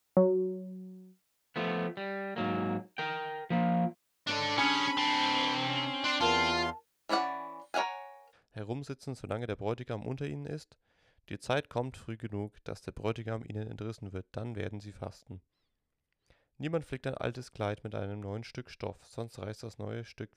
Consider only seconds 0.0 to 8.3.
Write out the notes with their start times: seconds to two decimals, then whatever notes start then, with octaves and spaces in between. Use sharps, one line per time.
0.17 F#3
1.56 F3 A3 B3
1.97 G3
2.36 G#2 F#3 A#3
2.98 A#4 G5
3.50 F3 A#3
4.27 G#2 D4 A4 C#5 D#5
4.58 C#3 G3 C#4 D4 G#4 C#5 G#5 B5
4.98 C3 C4 A5
5.67 C#4
6.04 D4 C6
6.20 E2 F4 A#4 F5 A5 C6
7.09 E3 C#4 C#5 D5 F#5
7.74 A#4 C#5 F5 F#5 G#5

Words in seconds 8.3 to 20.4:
herumsitzen, solange der Bräutigam unter ihnen ist? Die Zeit kommt früh genug, dass der Bräutigam ihnen entrissen wird, dann werden sie fasten. Niemand flickt ein altes Kleid mit einem neuen Stück Stoff, sonst reißt das neue Stück